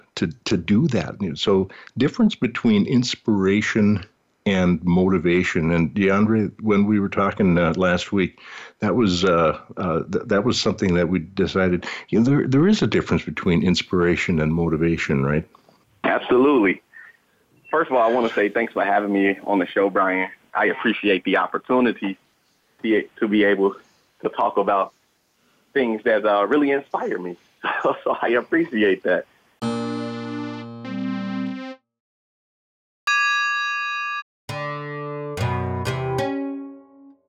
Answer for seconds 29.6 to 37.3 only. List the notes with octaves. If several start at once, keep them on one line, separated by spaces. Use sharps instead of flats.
A#2 D4
G3 C4
D6 G#6 D#7
D3
F#2 B2
E2 C3 E4
C#4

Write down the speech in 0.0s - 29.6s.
to to do that. So, difference between inspiration and motivation. And DeAndre, when we were talking uh, last week, that was uh, uh, th- that was something that we decided. You know, there there is a difference between inspiration and motivation, right? Absolutely first of all, I want to say thanks for having me on the show, Brian. I appreciate the opportunity to be, able to talk about things that uh, really inspire me. so I appreciate that.